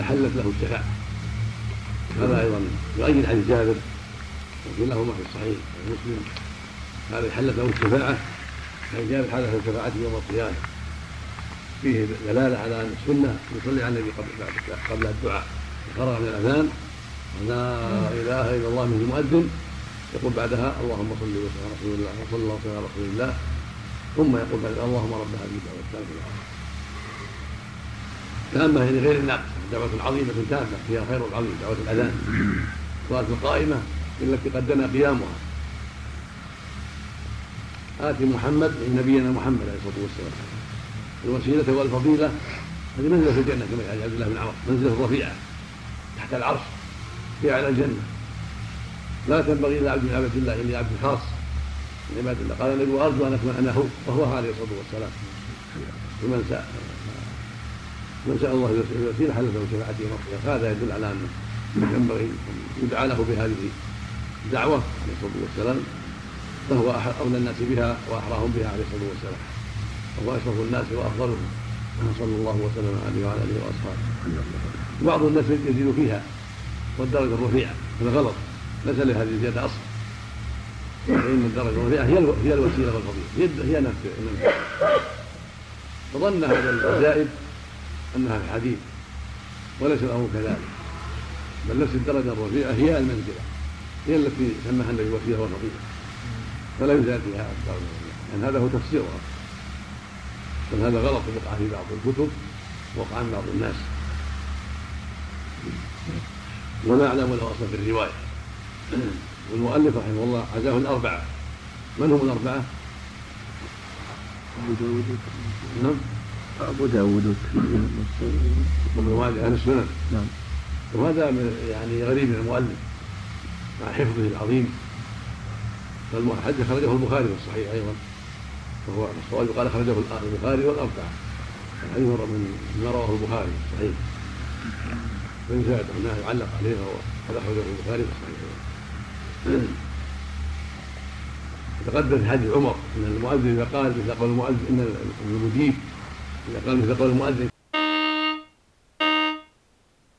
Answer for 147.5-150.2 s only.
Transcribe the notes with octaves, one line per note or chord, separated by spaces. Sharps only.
D#4
D#4